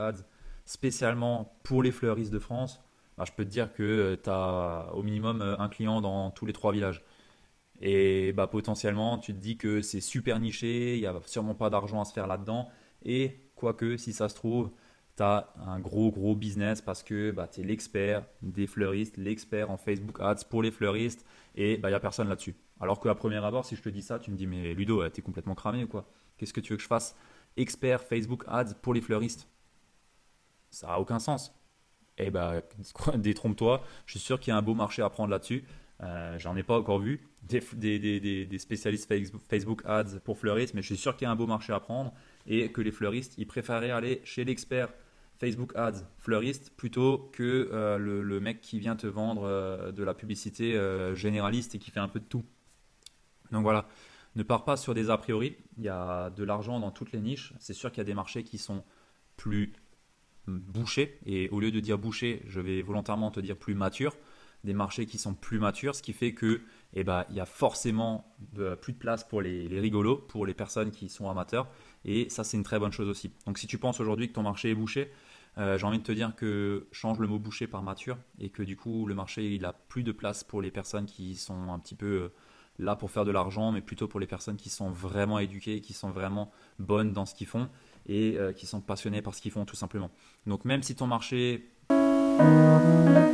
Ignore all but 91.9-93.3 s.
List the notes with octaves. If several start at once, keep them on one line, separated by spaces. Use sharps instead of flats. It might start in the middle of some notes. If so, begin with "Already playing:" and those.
Already playing: C#4 E4
D#3 B3 D#4
E3
C#4
D#4